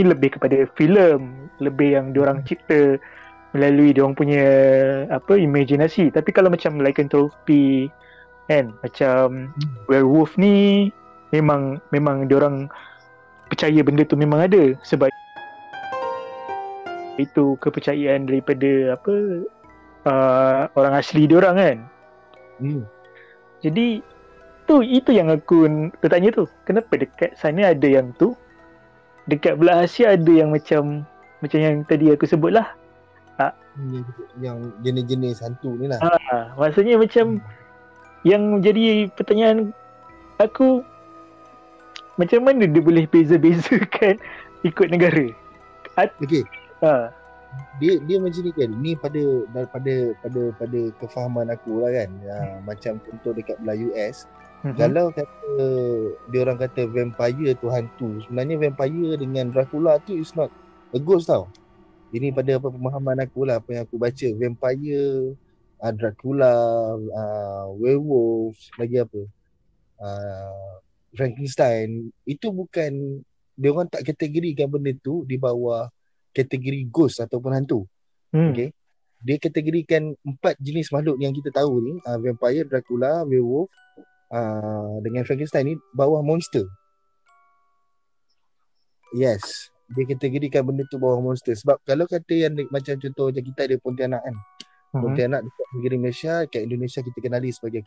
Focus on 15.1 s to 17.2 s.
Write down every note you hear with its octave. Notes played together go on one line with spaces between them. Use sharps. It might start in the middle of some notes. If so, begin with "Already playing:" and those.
Already playing: G#5 G#6
G#5 G#6
G5 G6
G5 G6
C5 C6
A#4 A#5
G4 G5
F4 F5